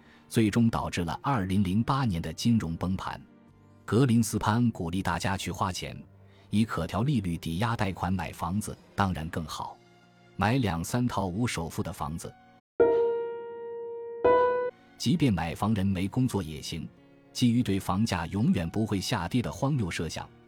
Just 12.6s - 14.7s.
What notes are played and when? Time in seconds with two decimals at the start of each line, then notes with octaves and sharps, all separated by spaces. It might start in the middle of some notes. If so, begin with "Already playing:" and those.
12.80 A#4
14.24 B4